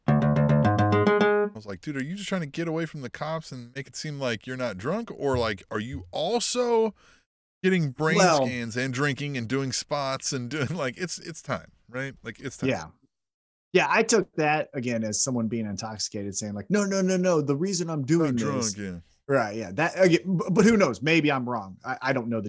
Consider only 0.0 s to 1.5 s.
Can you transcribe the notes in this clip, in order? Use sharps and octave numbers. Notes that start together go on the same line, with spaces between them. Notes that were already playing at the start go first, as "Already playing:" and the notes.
D2
D2
D2
D2
G#2
G#2
G#3
G#3
G#3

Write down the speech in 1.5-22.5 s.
was like dude are you just trying to get away from the cops and make it seem like you're not drunk or like are you also getting brain well, scans and drinking and doing spots and doing like it's it's time right like it's time yeah yeah i took that again as someone being intoxicated saying like no no no no the reason i'm doing this drunk, yeah. right yeah that again, but who knows maybe i'm wrong I, I don't know the